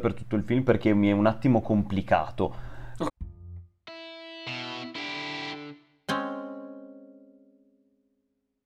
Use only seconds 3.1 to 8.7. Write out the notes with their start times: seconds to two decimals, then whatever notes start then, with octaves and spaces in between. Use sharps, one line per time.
3.21 F2
3.88 E4
4.47 B2
4.95 D3 D4 E4 G4
6.09 G#3 C4 C#4